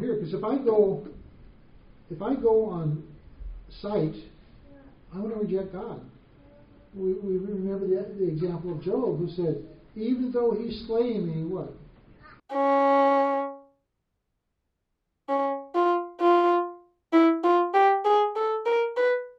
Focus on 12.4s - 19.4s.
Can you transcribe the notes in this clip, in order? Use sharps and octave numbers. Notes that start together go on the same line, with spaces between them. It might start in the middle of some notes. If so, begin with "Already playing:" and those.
C#4
C#4
F4
F4
E4
F4
G4
G#4
A4
A#4
B4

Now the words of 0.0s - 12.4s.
hear. Because if I go, if I go on sight, I'm going to reject God. We, we remember the, the example of Job, who said, "Even though he slay me, what?